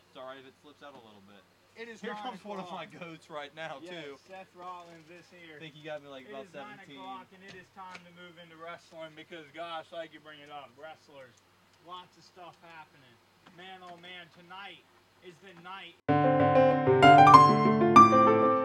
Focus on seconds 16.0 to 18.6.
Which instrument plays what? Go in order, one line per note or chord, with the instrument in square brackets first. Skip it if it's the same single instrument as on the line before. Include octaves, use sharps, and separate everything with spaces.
[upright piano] D3
C4
D3
C4
C4
C3
[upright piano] D3 [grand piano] F5
[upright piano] D3 [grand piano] G5
[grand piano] D6
[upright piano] D3 [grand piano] C6
[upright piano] A3
A3
F4
[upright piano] A2 [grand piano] D6
[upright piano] C4
A4
C4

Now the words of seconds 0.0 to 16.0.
It's all right if it slips out a little bit. It is Here nine comes one of my goats right now Yes, too. Seth Rollins is here. I think you got me like It about is nine o'clock and it is time to move into wrestling because, gosh, like you bring it up, wrestlers, lots of stuff happening. Man, oh man, tonight is the night.